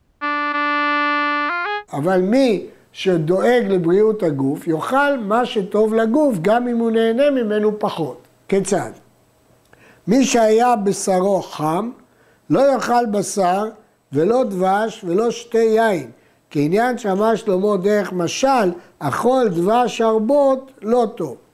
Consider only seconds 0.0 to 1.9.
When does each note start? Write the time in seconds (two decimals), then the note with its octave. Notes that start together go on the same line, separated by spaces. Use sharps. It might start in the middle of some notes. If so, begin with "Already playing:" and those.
0.22 D4
0.54 D4
1.50 F4
1.66 G#4